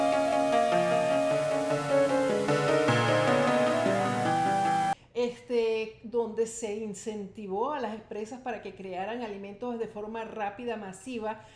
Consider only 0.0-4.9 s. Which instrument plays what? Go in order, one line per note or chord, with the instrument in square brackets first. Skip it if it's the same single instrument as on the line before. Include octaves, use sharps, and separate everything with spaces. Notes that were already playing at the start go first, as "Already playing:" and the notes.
Already playing: [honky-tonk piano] A#3 C#4 F4 [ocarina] D#5
[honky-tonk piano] C#4
[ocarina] E5
[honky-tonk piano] C#4 [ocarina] D#5
[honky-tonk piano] A#3
F3
A#3
C#4
D3
C#4
D3
[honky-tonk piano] C#4 [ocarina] C#5
[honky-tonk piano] C#4 [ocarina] C5
[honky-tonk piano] G#3 [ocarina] B4
[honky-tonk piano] D3 [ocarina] B4
[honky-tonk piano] D#4 [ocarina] A#4
[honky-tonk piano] A#2 [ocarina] B4
[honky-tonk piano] D#4 [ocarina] C5
[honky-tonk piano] B3 [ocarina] C#5
[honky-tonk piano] B3 [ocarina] D#5
[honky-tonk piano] D#4
[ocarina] E5
[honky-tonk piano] G3
[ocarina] F5
F#5
[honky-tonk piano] B3
[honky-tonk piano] E3 [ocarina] G5
[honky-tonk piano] G3
E3